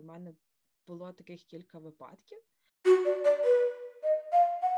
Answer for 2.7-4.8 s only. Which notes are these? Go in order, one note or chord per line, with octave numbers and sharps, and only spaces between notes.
F#4
D5
D5
B4
D#5
F5
F#5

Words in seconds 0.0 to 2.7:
В мене було таких кілька випадків.